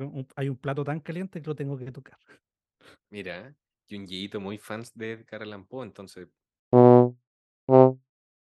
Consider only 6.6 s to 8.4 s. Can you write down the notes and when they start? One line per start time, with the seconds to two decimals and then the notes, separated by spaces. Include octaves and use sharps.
6.73 B2
7.70 C3